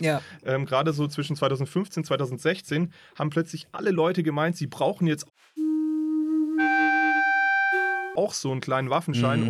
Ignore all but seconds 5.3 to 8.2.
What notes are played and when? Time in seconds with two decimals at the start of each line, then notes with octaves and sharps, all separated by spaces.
5.57 D#4
6.59 G5
7.72 F#4